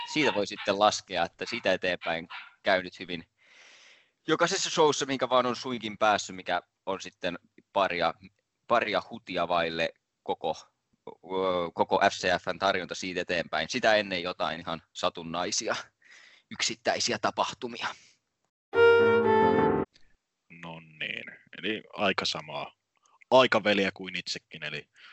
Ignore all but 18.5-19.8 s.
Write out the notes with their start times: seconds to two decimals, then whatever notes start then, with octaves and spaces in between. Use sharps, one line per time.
18.74 G2 G3 A#4
18.99 A2 A3
19.24 G2 G3 A4
19.42 F2 F3
19.53 D#3
19.58 D2 D3